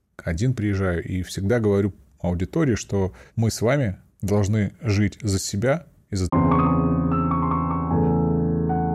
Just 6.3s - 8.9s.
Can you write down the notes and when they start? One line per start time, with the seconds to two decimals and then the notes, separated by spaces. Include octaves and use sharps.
6.32 E2 C#3 E3 C4 C6
6.51 C#6
6.59 D#6
6.66 C#6
7.12 E6
7.31 C#6
7.42 C6
7.51 C#6
7.71 C#6
7.91 E2 C#3 E3 A3 G#5
8.69 F#5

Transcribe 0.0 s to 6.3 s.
один приезжаю, и всегда говорю аудитории, что мы с вами должны жить за себя из-за